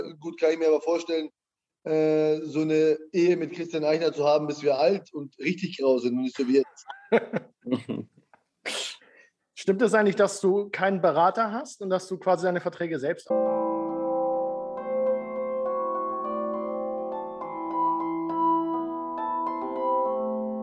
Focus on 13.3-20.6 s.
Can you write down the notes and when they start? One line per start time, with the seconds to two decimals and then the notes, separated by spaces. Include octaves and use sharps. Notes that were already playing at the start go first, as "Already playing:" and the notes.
Already playing: A2 G3 C5
13.46 E3
13.89 C4
14.33 B2
14.77 A3 C5
15.06 C5
15.21 F#3
15.36 C5
15.65 E4 F#4
15.95 F#4
16.09 A2
16.24 D5
16.53 C4 C6
16.98 F#3
17.12 A5
17.41 E3 C6
17.71 B5
17.86 E3
18.00 C6
18.29 E4 B5
18.73 B3
19.18 E4 A5
19.46 C6
19.61 C3
19.76 B5
20.05 A3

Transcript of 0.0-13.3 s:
gut kann ich mir aber vorstellen, äh, so eine Ehe mit Christian Eichner zu haben, bis wir alt und richtig grau sind und nicht so wie jetzt. Stimmt es eigentlich, dass du keinen Berater hast und dass du quasi deine Verträge selbst